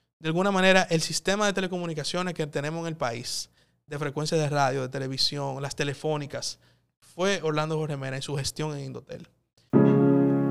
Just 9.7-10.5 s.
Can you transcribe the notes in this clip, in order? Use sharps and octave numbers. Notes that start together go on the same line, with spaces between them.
C#3 F3 G#3 C#4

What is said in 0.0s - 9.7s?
de alguna manera, el sistema de telecomunicaciones que tenemos en el país, de frecuencia de radio, de televisión, las telefónicas, fue Orlando Jorge Mena en su gestión en Indotel.